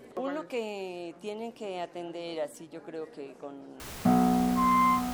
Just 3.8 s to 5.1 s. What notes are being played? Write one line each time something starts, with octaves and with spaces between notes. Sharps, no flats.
B1
C6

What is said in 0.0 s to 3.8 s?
Uno que tienen que atender así, yo creo que con,